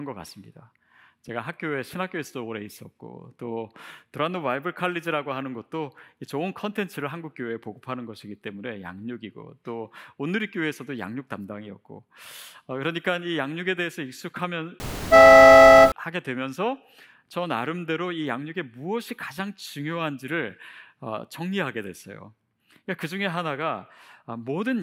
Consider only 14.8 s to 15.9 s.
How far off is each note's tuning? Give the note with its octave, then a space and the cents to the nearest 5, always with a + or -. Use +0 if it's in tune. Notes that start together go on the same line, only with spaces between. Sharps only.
C4 +45 G#4 +30 E5 +0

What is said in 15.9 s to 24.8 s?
하게 되면서 저 나름대로 이 양육에 무엇이 가장 중요한지를 어, 정리하게 됐어요. 그러니까 그 중에 하나가 아, 모든